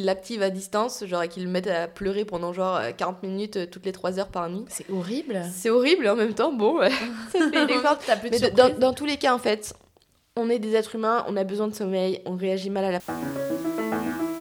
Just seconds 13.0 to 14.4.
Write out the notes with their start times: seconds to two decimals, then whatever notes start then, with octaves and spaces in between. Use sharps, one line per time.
13.08 E2
13.22 C#3
13.36 C#4
13.50 E3
13.64 E4
13.78 A3
13.92 E2
14.06 E3
14.19 E4